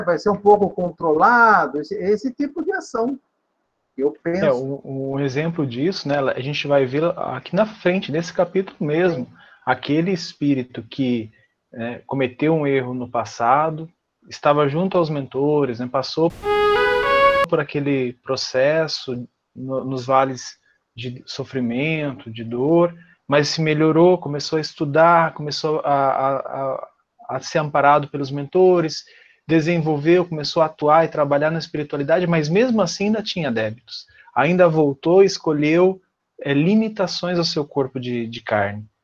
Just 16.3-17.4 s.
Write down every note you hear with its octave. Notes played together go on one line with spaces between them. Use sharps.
G#4
B4
C#5